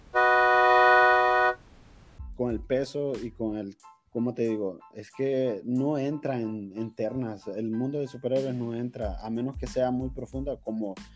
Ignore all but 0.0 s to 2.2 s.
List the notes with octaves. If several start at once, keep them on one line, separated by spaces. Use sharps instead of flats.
F#4 B4 D#5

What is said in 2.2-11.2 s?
con el peso y con el, ¿cómo te digo? Es que no entra en, ternas. El mundo de superhéroes no entra, a menos que sea muy profunda, como